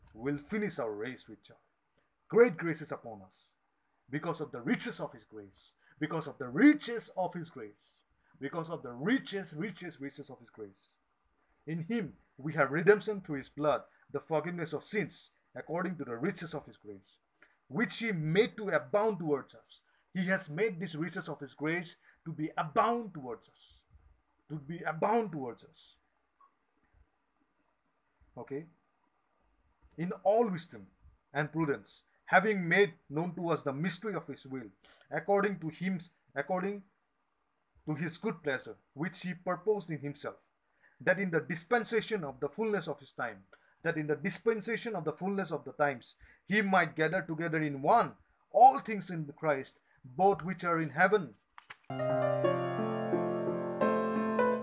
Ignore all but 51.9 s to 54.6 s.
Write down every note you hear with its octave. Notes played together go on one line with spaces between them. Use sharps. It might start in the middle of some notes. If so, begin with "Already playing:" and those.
Already playing: C3 F5
D#5
C3
D5
F3 C#5
A3
F3
F3
A3 C5
A3
B4